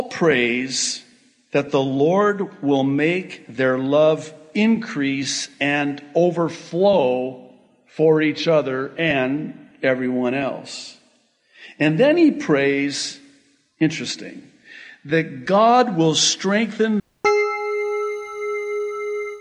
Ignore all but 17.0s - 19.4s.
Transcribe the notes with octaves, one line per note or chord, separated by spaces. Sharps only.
G#4 E6 C7